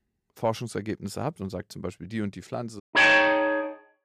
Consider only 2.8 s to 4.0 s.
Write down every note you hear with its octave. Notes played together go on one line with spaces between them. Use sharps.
D#4 G#4 C#5 G5 A5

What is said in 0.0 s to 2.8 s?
Forschungsergebnisse habt und sagt zum Beispiel, die und die Pflanze